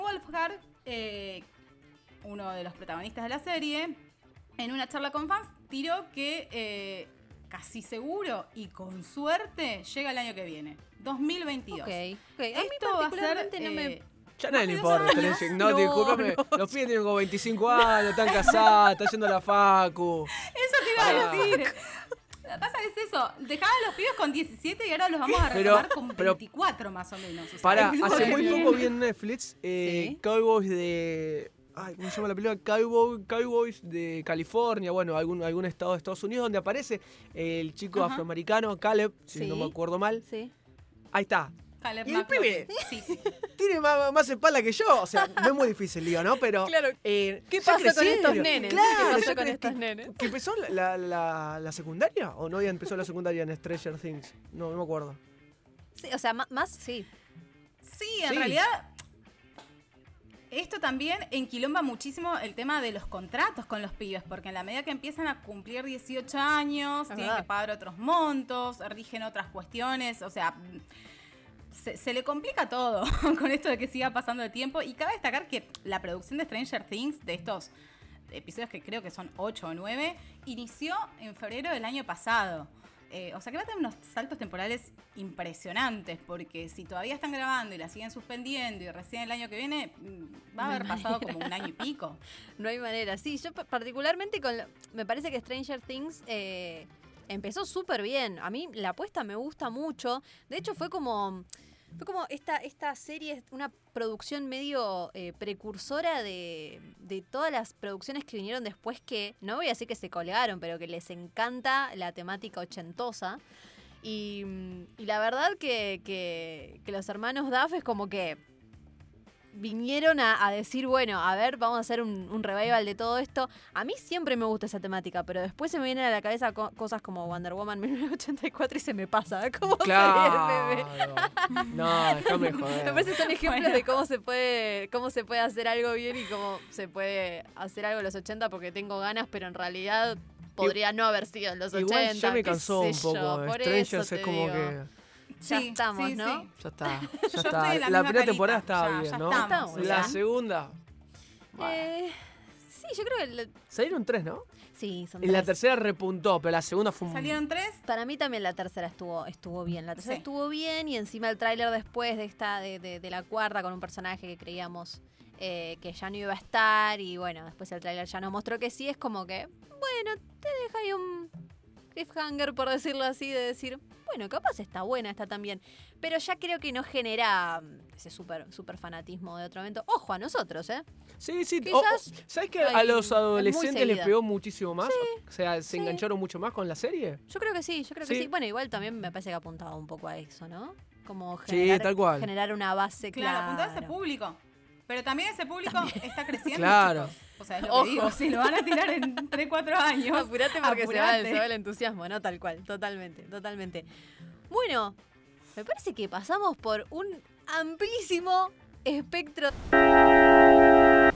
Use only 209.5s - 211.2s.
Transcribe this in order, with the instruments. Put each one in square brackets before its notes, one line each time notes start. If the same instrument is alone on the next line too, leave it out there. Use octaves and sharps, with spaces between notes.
[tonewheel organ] C#4 F4 G#4 E5 G5 A#5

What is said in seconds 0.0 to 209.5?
Wolfhard, eh, uno de los protagonistas de la serie, en una charla con fans, tiró que eh, casi seguro y con suerte llega el año que viene, 2022. Ok, ok. A mí Esto va a ser, no me... eh, Ya a nadie le importa, No, No, discúlpame. no. Los pibes tienen como 25 años, están casados, están yendo a la facu. Eso te iba a decir. Lo que pasa es eso, dejaban a los pibes con 17 y ahora los vamos a Pero- retomar con pero- 24 más o menos. o sea, Para, es hace muy bien. poco vi en Netflix eh, Sí. Cowboys de. Ay, ¿cómo se llama la película? Cowboy, Cowboys de California, bueno, algún, algún estado de Estados Unidos, donde aparece el chico Ajá. afroamericano, Caleb, si Sí. no me acuerdo mal. Sí. Ahí está. Caleb ¿Y el pibe? Sí, sí. Tiene más, más espalda que yo, o sea, no es muy difícil, digo, ¿no? Pero. Claro. eh, ¿Qué pasa con estos nenes? Claro, ¿Qué pasa ya con estos nenes? ¿Que empezó la, la, la secundaria? ¿O no ya empezó la secundaria en Stranger Things? No, no me acuerdo. Sí, o sea, ma- más sí. Sí, en Sí. realidad. Esto también enquilomba muchísimo el tema de los contratos con los pibes, porque en la medida que empiezan a cumplir 18 años, Es tienen verdad. que pagar otros montos, rigen otras cuestiones, o sea, se, se le complica todo con esto de que siga pasando el tiempo. Y cabe destacar que la producción de Stranger Things, de estos episodios que creo que son 8 o 9, inició en febrero del año pasado. Eh, o sea que va a tener unos saltos temporales impresionantes, porque si todavía están grabando y la siguen suspendiendo y recién el año que viene, mm, va a No haber pasado manera. como un año y pico. No hay manera. Sí, yo pa- particularmente con... me parece que Stranger Things eh, empezó súper bien. A mí la apuesta me gusta mucho. De hecho fue como... Fue como esta, esta serie, una producción medio eh, precursora de, de todas las producciones que vinieron después que, no voy a decir que se colgaron, pero que les encanta la temática ochentosa. Y, y la verdad que, que- que los hermanos Duff es como que vinieron a, a decir, bueno, a ver, vamos a hacer un, un revival de todo esto. A mí siempre me gusta esa temática, pero después se me vienen a la cabeza co- cosas como Wonder Woman 1984 y se me pasa. ¿Cómo Claro. bebé? No, déjame Me joder. parece que son ejemplos Bueno. de cómo se puede cómo se puede hacer algo bien y cómo se puede hacer algo en los 80 porque tengo ganas, pero en realidad podría no haber sido en los 80. Igual ya me cansó un poco. yo, por eso es como digo. que. Ya estamos, sí, ¿no? sí. Ya está. Ya Yo está. estoy en la La misma primera temporada estaba ya, bien, ya ¿no? estamos, La ya. segunda. Eh, sí, yo creo que... lo- Salieron tres, ¿no? sí, son Y la tercera repuntó, pero la segunda fue un. Salieron tres. Para mí también la tercera estuvo, estuvo bien. La tercera Sí. estuvo bien y encima el tráiler después de esta, de, de- de la cuarta con un personaje que creíamos eh, que ya no iba a estar y bueno, después el tráiler ya nos mostró que sí, es como que, bueno, te deja ahí un cliffhanger, por decirlo así, de decir, bueno, capaz está buena, está también. Pero ya creo que no genera mm, ese súper super fanatismo de otro evento. Ojo a nosotros, ¿eh? Sí, sí. Quizás o- o- ¿Sabes que a los adolescentes les pegó muchísimo más? o sea, se sí. engancharon mucho más con la serie. Yo creo que sí, yo creo que Sí. Bueno, igual también me parece que apuntaba un poco a eso, ¿no? Como Sí, generar, tal cual. generar una base Claro, clara. apuntá a ese público. Pero también ese público está creciendo. Claro. chicos. O sea, es lo Ojo. que digo. Si lo van a tirar en 3, 4 años. Apurate porque se va, el, apurate. se va el entusiasmo, ¿no? Tal cual, totalmente, totalmente. Bueno, me parece que pasamos por un amplísimo espectro